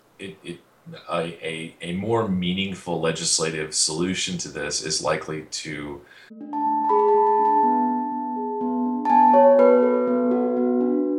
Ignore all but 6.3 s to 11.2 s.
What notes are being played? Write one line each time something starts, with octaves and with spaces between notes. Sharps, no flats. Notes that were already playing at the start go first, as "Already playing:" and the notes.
Already playing: A3
D4
A5
A3
A5
G#4 B5
B5
A5
A3
A5
D4
A5
B3
D4
B3
G#4
B3
D4
A5
B3 G#5
F#4 C#5
B3 B4
A4
B3
F#4
B3
D4